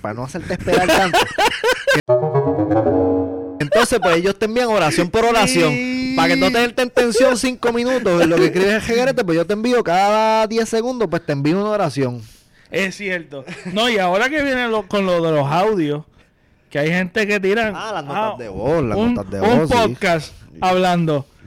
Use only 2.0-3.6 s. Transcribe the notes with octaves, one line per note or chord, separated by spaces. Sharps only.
B2
D#3
C#3
F#2
G#2
G#2
A2
E2
F#2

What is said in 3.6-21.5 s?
entonces, pues ellos te envían oración por oración. Sí. Para que no tenerte en tensión cinco minutos. Lo que escribes el jeguerete, pues yo te envío cada 10 segundos, pues te envío una oración. Es cierto. No, y ahora que viene lo- con lo de los audios, que hay gente que tiran Ah, las notas de voz, las un, notas de un voz, sí. podcast hablando